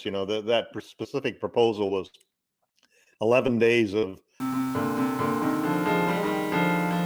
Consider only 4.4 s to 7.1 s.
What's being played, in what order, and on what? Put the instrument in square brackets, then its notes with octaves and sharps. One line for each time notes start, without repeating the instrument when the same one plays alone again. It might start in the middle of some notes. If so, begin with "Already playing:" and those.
Already playing: [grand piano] C3
C3
A#2 D3
C3
A#2 D3
C3 D#3
D3 F3
F3 G#3
G3
G#3
D#3 G3
D3 F3
F3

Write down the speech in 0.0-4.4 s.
You know, that that specific proposal was 11 days of